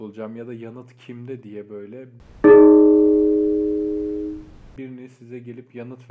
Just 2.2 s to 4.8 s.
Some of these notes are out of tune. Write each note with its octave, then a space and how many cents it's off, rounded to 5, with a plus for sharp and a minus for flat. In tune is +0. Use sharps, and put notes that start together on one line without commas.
D#4 +0 G#4 +0 D5 -25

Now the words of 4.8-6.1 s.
birini size gelip yanıt